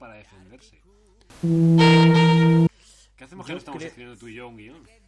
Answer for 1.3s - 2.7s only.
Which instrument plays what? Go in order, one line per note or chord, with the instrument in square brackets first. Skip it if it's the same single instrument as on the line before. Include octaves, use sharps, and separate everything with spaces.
[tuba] E3
[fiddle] A#4
[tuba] E3 [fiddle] A#4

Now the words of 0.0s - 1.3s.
Para defenderse.